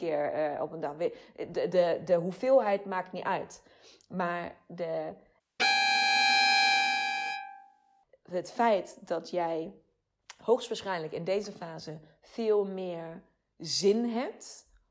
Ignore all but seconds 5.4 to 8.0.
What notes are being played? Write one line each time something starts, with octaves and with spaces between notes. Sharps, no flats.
G5 G#5